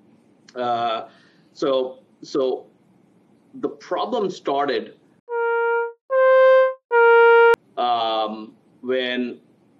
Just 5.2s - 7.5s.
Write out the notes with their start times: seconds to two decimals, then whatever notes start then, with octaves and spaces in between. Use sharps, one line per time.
5.30 A#4
6.12 C5
6.93 A#4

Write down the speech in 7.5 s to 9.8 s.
um, when